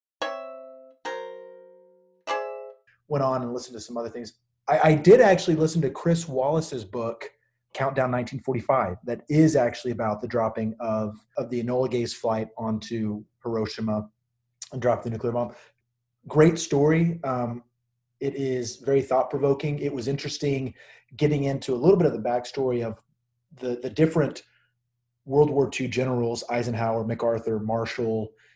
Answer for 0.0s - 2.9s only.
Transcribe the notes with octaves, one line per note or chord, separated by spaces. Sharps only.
C4 C#5 E5
F#3 A#4 C5
G#4 C5 D5 E5